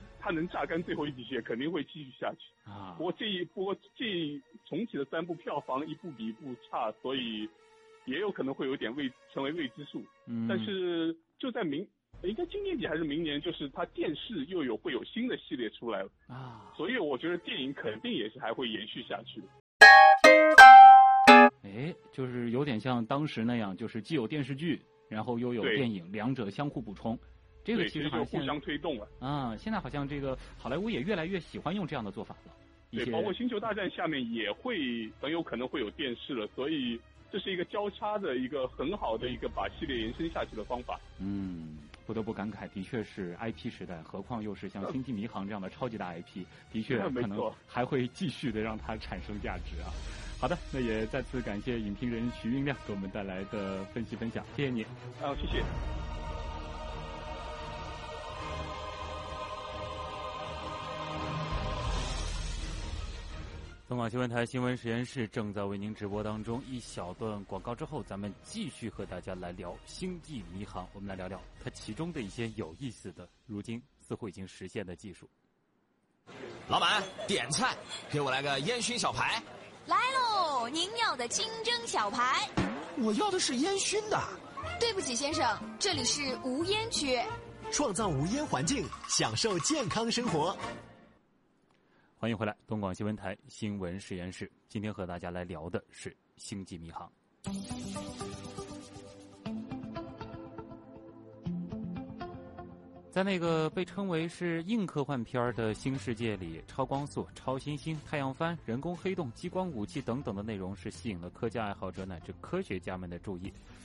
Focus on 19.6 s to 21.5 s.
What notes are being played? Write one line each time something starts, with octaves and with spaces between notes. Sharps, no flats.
D#5 G5 G#5 C#6
D#4 C5
G5 C6 E6 G6
B3 G#4 D5 E6